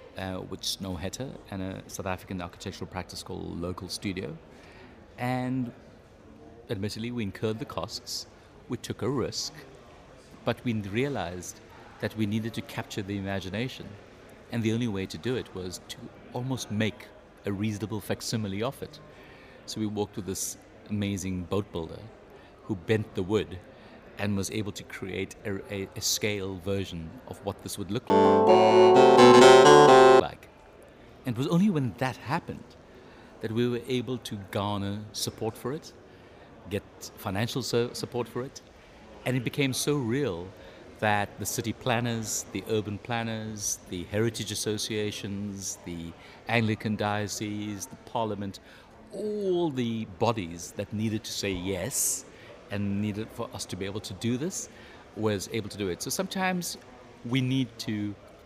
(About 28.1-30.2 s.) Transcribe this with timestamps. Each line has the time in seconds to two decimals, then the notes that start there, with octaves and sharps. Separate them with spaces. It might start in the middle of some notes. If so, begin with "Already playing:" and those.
Already playing: G2 A3
28.24 C4
28.47 A2 F#3
28.70 F#4
28.95 C3 A3
29.17 B2 C4
29.33 B2
29.41 C3 F#3
29.64 D3 F#4
29.87 C3 C4